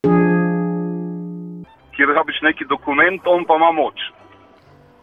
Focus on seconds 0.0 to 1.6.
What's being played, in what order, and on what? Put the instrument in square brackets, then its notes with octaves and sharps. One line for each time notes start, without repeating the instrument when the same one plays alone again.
[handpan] F3 D4 G#4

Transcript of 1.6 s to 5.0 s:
ki rabiš neki dokument, on pa ima moč.